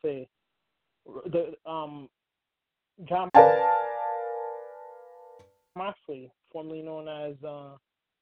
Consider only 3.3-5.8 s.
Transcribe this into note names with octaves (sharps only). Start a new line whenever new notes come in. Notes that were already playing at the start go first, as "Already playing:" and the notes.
A#4 B4 D5 F5 G#5 A5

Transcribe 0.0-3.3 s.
say? The um, Jon